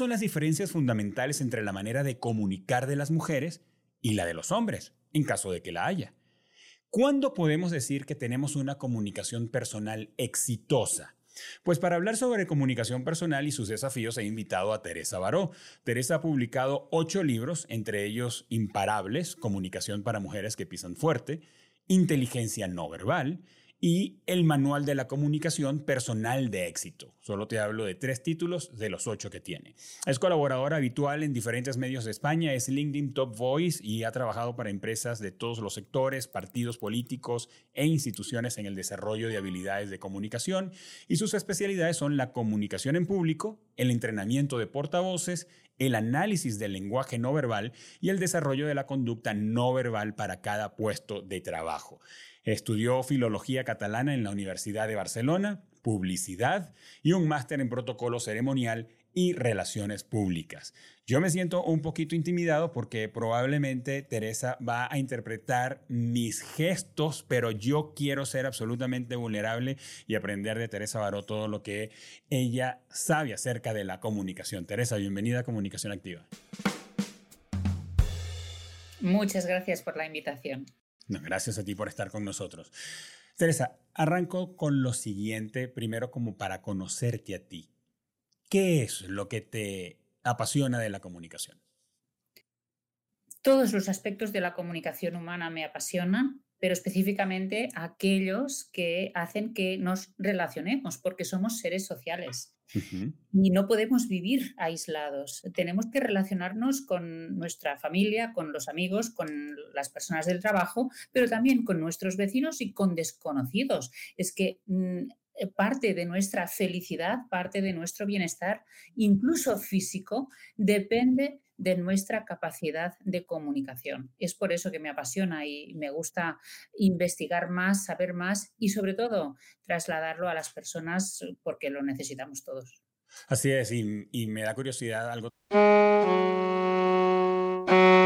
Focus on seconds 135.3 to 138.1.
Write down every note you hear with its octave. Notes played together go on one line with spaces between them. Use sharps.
G#3
F#3
F#3